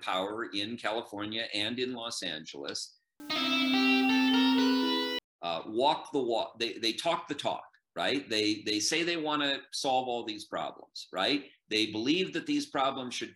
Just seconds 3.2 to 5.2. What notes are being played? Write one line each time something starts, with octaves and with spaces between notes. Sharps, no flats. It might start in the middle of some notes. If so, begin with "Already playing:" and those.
Already playing: D4
D#4
C4 E4
C4
G4
C4
C4 A4
C4 A#4
G#4 B4
E4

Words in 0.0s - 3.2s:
power in California and in Los Angeles